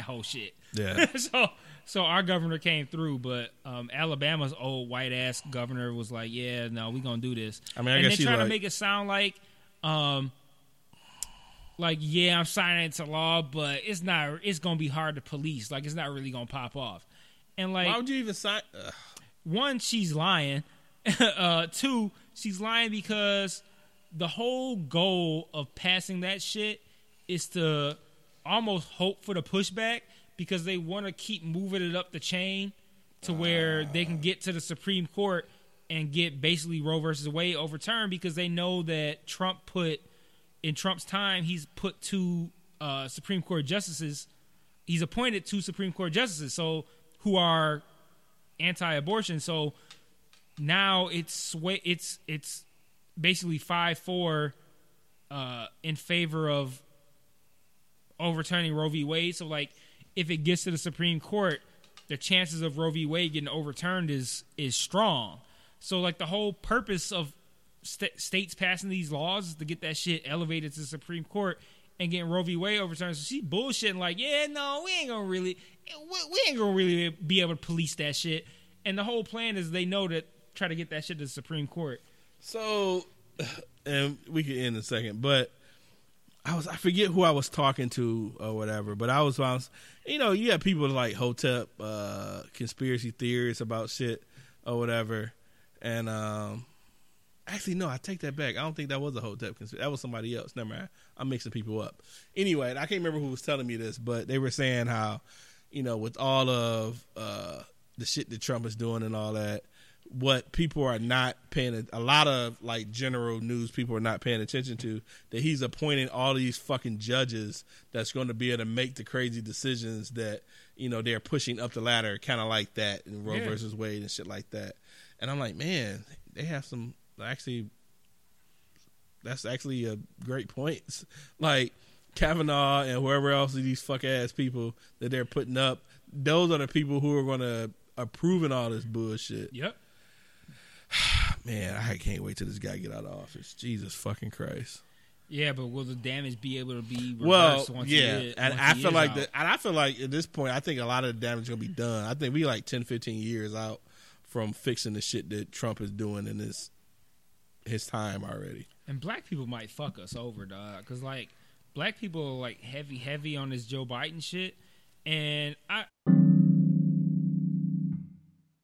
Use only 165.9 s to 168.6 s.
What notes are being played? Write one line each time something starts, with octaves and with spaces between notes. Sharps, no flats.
D#3 F3 F#3 G#3 C4 D4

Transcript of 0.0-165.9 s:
whole shit." yeah, so so our governor came through, but um, Alabama's old white ass governor was like, "Yeah, no, we gonna do this." I mean, I and guess they're trying like to make it sound like, um, like yeah, I'm signing into law, but it's not. It's gonna be hard to police. Like it's not really gonna pop off. And like why would you even sign? Ugh. one, she's lying. uh, two, she's lying because the whole goal of passing that shit is to almost hope for the pushback because they want to keep moving it up the chain to where they can get to the Supreme Court and get basically Roe versus Wade overturned because they know that Trump put in Trump's time he's put two uh, Supreme Court justices he's appointed two Supreme Court justices so who are anti-abortion. So now it's it's it's basically 5-4 uh, in favor of overturning Roe v. Wade so like if it gets to the Supreme Court the chances of Roe v. Wade getting overturned is is strong so like the whole purpose of st- states passing these laws is to get that shit elevated to the Supreme Court and getting Roe v. Wade overturned. So she bullshitting like, yeah, no, we ain't gonna really, we, ain't gonna really be able to police that shit. And the whole plan is they know that try to get that shit to the Supreme Court. So, and we could end in a second, but I was I forget who I was talking to or whatever, but I was, I was you know, you have people like Hotep, uh, conspiracy theorists about shit or whatever, and um, actually no, I take that back. I don't think that was a Hotep conspiracy. That was somebody else. Never mind. I'm mixing people up. Anyway, I can't remember who was telling me this, but they were saying how, you know, with all of uh, the shit that Trump is doing and all that, what people are not paying a lot of like general news people are not paying attention to that he's appointing all these fucking judges that's going to be able to make the crazy decisions that you know they're pushing up the ladder kind of like that in Roe Yeah. versus Wade and shit like that and I'm like man they have some actually that's actually a great point like Kavanaugh and whoever else these fuck ass people that they're putting up those are the people who are going to approving all this bullshit Yep. Man, I can't wait till this guy get out of office. Jesus fucking Christ. Yeah, but will the damage be able to be reversed Well, once yeah, he, and I feel like that, and I feel like at this point, I think a lot of the damage is gonna be done. I think we like 10, 15 years out from fixing the shit that Trump is doing in this his time already. And black people might fuck us over, dog. Because, like, black people are, like, heavy, heavy on this Joe Biden shit. And I,